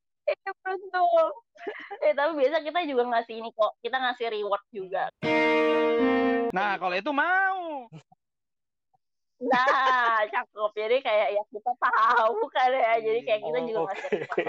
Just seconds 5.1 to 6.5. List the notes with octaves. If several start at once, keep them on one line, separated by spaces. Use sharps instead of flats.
A#3 D#4
C4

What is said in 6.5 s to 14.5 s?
Nah kalau itu mau. Nah, cakep. Jadi kayak ya kita tahu kan ya. Jadi kayak kita oh, juga masih